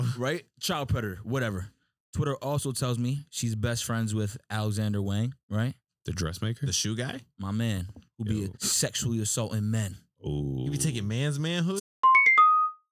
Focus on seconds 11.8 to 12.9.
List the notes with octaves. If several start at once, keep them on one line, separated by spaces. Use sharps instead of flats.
C6
C#7
C7
D#6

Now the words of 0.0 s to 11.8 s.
right? Child predator, whatever. Twitter also tells me she's best friends with Alexander Wang, right? The dressmaker. The shoe guy? My man who be sexually assaulting men, Oh, You be taking man's manhood?